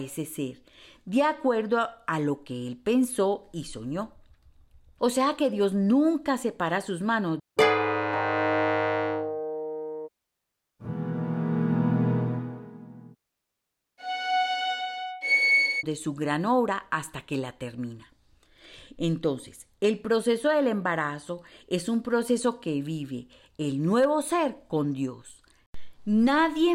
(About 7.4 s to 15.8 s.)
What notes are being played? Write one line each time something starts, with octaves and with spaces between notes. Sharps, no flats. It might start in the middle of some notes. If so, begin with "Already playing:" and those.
G#2 G#4 A4 B4 D5 F#5
D#3
B2 D#3 E3 G#3 A#3 B3
F#5
C#7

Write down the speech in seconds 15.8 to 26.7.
de su gran obra hasta que la termina. Entonces, el proceso del embarazo es un proceso que vive el nuevo ser con Dios. Nadie